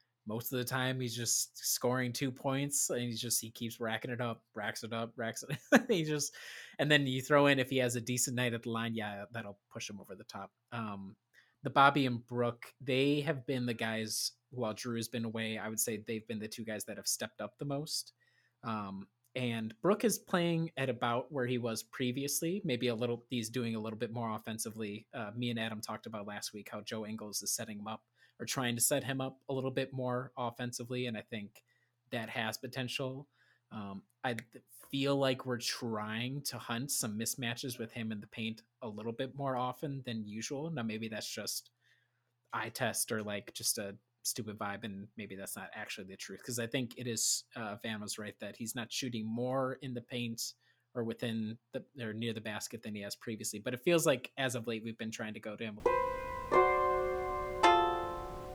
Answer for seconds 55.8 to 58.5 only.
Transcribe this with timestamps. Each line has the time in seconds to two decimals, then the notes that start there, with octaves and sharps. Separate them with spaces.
55.86 B4 C5
56.52 F#4 C5 D5
57.63 F4 G#4 A4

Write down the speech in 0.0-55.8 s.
most of the time he's just scoring two points and he's just he keeps racking it up racks it up racks it he just and then you throw in if he has a decent night at the line yeah that'll push him over the top um the bobby and brook they have been the guys while Jrue has been away i would say they've been the two guys that have stepped up the most um and Brook is playing at about where he was previously. Maybe a little, he's doing a little bit more offensively. Uh, me and Adam talked about last week how Joe Ingles is setting him up or trying to set him up a little bit more offensively. And I think that has potential. Um, I feel like we're trying to hunt some mismatches with him in the paint a little bit more often than usual. Now, maybe that's just eye test or like just a stupid vibe, and maybe that's not actually the truth. Because I think it is uh, Van was right that he's not shooting more in the paint or within the or near the basket than he has previously. But it feels like as of late we've been trying to go to him a